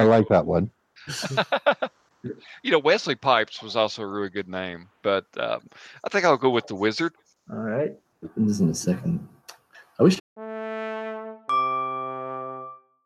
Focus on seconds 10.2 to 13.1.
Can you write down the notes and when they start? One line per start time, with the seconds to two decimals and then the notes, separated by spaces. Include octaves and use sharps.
10.38 A3
11.49 C3 D6